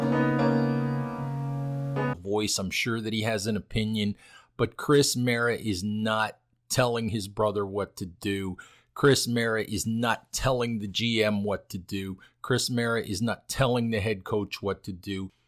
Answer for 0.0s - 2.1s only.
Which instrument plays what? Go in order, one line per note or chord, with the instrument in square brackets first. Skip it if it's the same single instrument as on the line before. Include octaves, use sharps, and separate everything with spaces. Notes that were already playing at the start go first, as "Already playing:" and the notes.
Already playing: [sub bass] C#3 [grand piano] A#3 B3 C#4 D#4
[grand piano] B3 D#4
A#3 C#4
[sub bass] C#3
[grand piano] G#3 B3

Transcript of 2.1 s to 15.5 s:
voice, I'm sure that he has an opinion, but Chris Mara is not telling his brother what to do. Chris Mara is not telling the GM what to do. Chris Mara is not telling the head coach what to do.